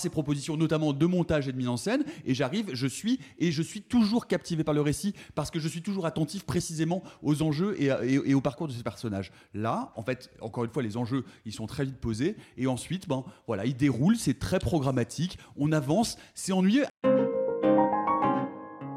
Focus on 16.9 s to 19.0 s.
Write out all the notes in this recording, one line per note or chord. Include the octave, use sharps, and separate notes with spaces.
C#3 G#3 C4 C5
A#4
C5
A#4
C#3 G#3 D#4 G4 C5
G5 A#5
G#5 C6
A#5 C#6
C#2 C3 G3 C#4 G4 G#5 C6
C#3